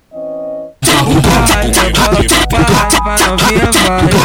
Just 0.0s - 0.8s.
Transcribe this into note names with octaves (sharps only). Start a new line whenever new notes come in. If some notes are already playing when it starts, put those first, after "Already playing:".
E3 C4 C#4 D#5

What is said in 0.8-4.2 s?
joga o cu. Vai, pai, vai novinha vai,